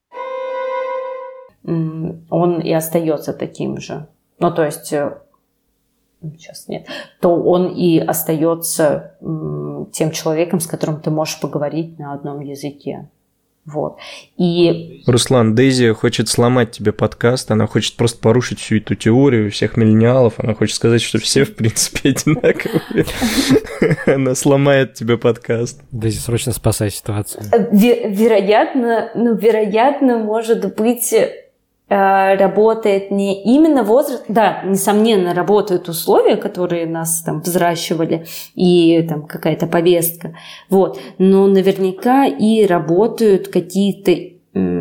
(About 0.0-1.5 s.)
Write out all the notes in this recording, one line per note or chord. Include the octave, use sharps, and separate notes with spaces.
B4 C5